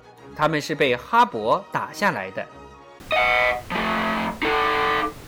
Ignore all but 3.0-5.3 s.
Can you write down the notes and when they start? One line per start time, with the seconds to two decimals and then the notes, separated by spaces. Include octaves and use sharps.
3.12 D#5 F#5
3.71 F3 A3
4.43 D#4 A4